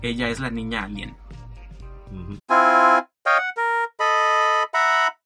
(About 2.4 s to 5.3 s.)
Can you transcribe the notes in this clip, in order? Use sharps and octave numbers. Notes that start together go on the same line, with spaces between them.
C4 E4 F4 G#5
C#5 D#5 F5 G5
F#5
A#4
A4 D#5 B5
E5 F#5 A#5 B5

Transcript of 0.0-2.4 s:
Ella es la niña alien.